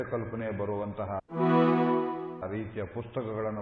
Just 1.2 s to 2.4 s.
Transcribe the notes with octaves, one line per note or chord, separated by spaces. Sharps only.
E3 B3 F#4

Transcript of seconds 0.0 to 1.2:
ಕಲ್ಪನೆ ಬರುವಂತಹ